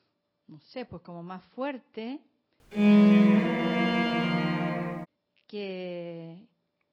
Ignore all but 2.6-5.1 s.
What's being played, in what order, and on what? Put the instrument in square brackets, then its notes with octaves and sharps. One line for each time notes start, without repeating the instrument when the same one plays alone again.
[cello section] E3 F#3 [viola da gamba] G#3
[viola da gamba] A#3
[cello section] D#3 F3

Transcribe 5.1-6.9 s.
que,